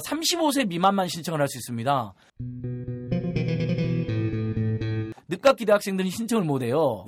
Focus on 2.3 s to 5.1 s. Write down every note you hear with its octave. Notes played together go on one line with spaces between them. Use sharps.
B2
B2
B2
B2 F3
F3
B2 D#3
E3
B2 E3
F3
E3
B2
A2
A2
A2
A2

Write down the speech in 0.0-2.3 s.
35세 미만만 신청을 할 수 있습니다.